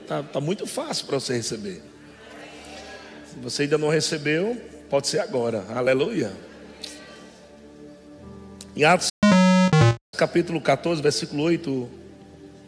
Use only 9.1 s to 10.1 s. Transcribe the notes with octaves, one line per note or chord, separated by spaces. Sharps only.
G#3
F#3
D#3
A#2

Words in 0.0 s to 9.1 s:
Está tá muito fácil para você receber. Se você ainda não recebeu, pode ser agora. Aleluia. Em Atos